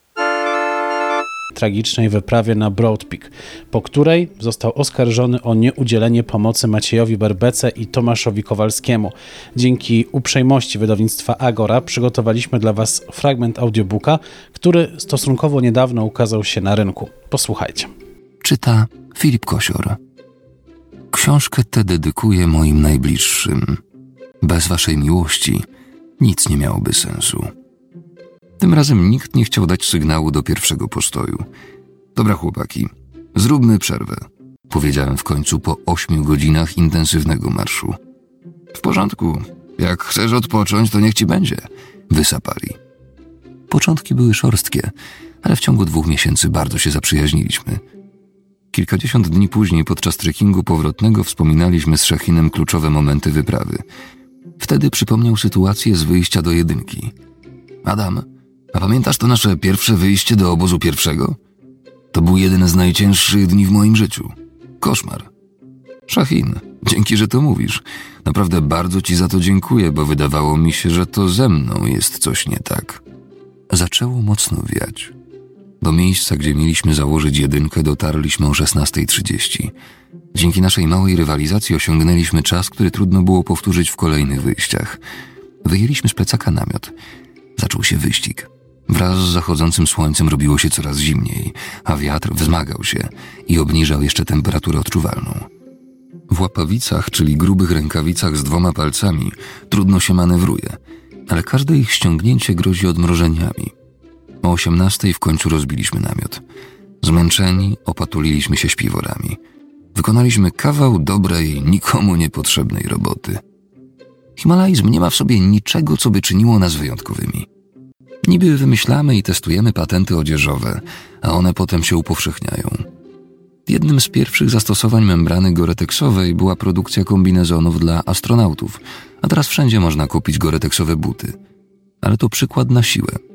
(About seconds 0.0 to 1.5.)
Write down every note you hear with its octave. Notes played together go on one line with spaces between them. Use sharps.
D4 F4 A4 F6
D6
E6
F6
E6
D6
E6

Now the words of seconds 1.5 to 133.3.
tragicznej wyprawie na Broad Peak, po której został oskarżony o nieudzielenie pomocy Maciejowi Berbece i Tomaszowi Kowalskiemu. Dzięki uprzejmości wydawnictwa Agora przygotowaliśmy dla Was fragment audiobooka, który stosunkowo niedawno ukazał się na rynku. Posłuchajcie. Czyta Filip Kosior. Książkę tę dedykuję moim najbliższym. Bez waszej miłości nic nie miałoby sensu. Tym razem nikt nie chciał dać sygnału do pierwszego postoju. Dobra, chłopaki, Zróbmy przerwę, powiedziałem w końcu po ośmiu godzinach intensywnego marszu. W porządku. Jak chcesz odpocząć, to niech ci będzie. Wysapali. Początki były szorstkie, ale w ciągu dwóch miesięcy bardzo się zaprzyjaźniliśmy. Kilkadziesiąt dni później, podczas trekkingu powrotnego, wspominaliśmy z Szachinem kluczowe momenty wyprawy. Wtedy przypomniał sytuację z wyjścia do jedynki. Adam, a pamiętasz to nasze pierwsze wyjście do obozu pierwszego? To był jeden z najcięższych dni w moim życiu. Koszmar. Szachin, dzięki, że to mówisz. Naprawdę bardzo ci za to dziękuję, bo wydawało mi się, że to ze mną jest coś nie tak. Zaczęło mocno wiać. Do miejsca, gdzie mieliśmy założyć jedynkę, dotarliśmy o 16.30. Dzięki naszej małej rywalizacji osiągnęliśmy czas, który trudno było powtórzyć w kolejnych wyjściach. Wyjęliśmy z plecaka namiot. Zaczął się wyścig. Wraz z zachodzącym słońcem robiło się coraz zimniej, a wiatr wzmagał się i obniżał jeszcze temperaturę odczuwalną. W łapawicach, czyli grubych rękawicach z dwoma palcami, trudno się manewruje, ale każde ich ściągnięcie grozi odmrożeniami. O osiemnastej w końcu rozbiliśmy namiot. Zmęczeni opatuliliśmy się śpiworami. Wykonaliśmy kawał dobrej, nikomu niepotrzebnej roboty. Himalajzm nie ma w sobie niczego, co by czyniło nas wyjątkowymi. Niby wymyślamy i testujemy patenty odzieżowe, a one potem się upowszechniają. Jednym z pierwszych zastosowań membrany goreteksowej była produkcja kombinezonów dla astronautów, a teraz wszędzie można kupić goreteksowe buty. Ale to przykład na siłę.